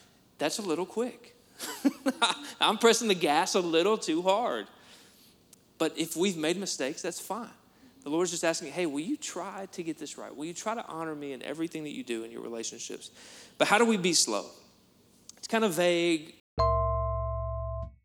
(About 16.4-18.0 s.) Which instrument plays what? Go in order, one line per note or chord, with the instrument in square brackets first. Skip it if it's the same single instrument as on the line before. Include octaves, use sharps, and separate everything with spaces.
[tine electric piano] C2 A2 E5 C6